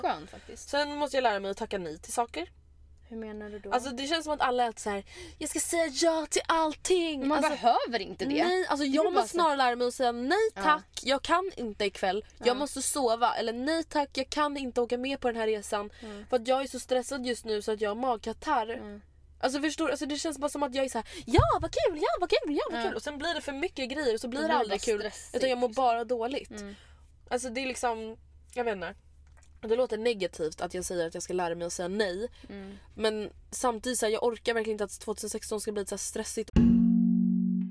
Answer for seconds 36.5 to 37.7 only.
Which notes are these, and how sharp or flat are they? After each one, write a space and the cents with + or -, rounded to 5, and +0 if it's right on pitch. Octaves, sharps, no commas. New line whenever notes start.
F#3 +0 A#3 +0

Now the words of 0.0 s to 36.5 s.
jätteskönt faktiskt. Sen måste jag lära mig att tacka nej till saker. Hur menar du då? Alltså det känns som att alla är så här. jag ska säga ja till allting. man alltså, behöver inte det. Nej, alltså jag bara måste så- snarare lära mig att säga nej Ja. tack, jag kan inte ikväll, jag Ja. måste sova. Eller nej tack, jag kan inte åka med på den här resan. Mm. För att jag är så stressad just nu så att jag har magkatarr. Mm. Alltså förstår? Alltså, det känns bara som att jag är så här: ja vad kul, ja vad kul, ja vad Ja. kul. Och sen blir det för mycket grejer och så blir det blir det aldrig bara kul. Utan jag mår liksom. bara dåligt. Mm. Alltså det är liksom, jag vet inte. Det låter negativt att jag säger att jag ska lära mig att säga nej. Mm. Men samtidigt så här, jag orkar verkligen inte att 2016 ska bli ett så stressigt